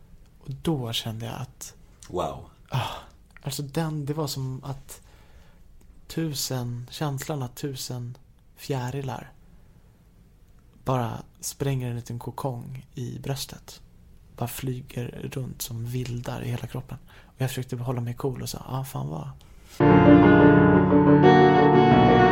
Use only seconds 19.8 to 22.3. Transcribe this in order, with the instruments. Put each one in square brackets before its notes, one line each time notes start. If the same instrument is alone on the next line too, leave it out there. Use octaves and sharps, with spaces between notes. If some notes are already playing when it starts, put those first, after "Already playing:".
Already playing: [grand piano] A#1 D3 [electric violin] F4
[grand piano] F#2
D4
G#3
D3
F#2
F#3
D3
D3
[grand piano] A#3 [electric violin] F#4
[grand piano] F#3
D3
[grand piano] A#2 [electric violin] F#4
[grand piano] B1
A#3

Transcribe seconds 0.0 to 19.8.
Och då kände jag att Wow. Ah, alltså den, det var som att tusen, känslan att tusen fjärilar bara spränger en liten kokong i bröstet. Bara flyger runt som vildar i hela kroppen. Och jag försökte hålla mig cool och sa, ah fan vad,